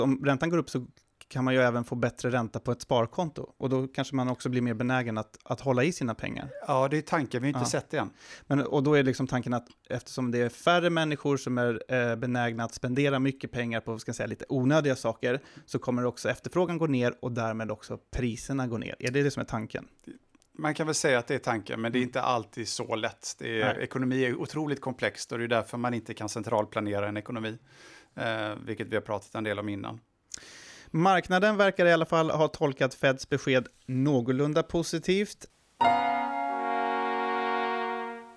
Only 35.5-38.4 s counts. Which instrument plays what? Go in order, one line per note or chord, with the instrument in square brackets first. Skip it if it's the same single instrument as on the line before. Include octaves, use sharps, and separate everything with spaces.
[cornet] B3 [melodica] C#4 [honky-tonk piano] F5 A#5
[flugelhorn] A#3 [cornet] F#4